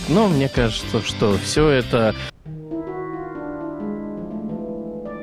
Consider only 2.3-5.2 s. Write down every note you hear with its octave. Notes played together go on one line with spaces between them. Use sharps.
D#3
E4
F#4
F4
D4
E4
G#3
F3
A3
E3
D5